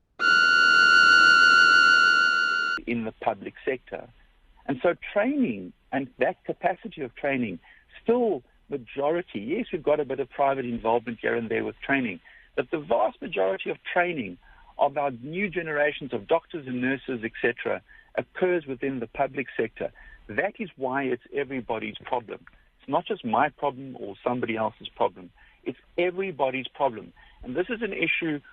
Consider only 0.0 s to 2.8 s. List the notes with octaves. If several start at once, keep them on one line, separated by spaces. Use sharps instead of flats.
F6 F#6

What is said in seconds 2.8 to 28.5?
in the public sector. And so training and that capacity of training still majority, yes, we've got a bit of private involvement here and there with training, but the vast majority of training of our new generations of doctors and nurses, etc., occurs within the public sector. That is why it's everybody's problem It's not just my problem or somebody else's problem. It's everybody's problem. And this is an issue